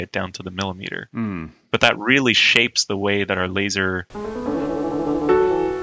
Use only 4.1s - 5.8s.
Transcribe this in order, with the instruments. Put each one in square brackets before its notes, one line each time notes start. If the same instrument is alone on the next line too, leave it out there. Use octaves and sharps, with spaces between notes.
[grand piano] G#3
A3
B3
[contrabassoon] D3 [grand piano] A3 C#4
[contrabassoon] E3
D3
E3
D3
E3
D3
E3
D3
E3
D3
[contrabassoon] F#3 [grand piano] F#4 A4
[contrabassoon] E3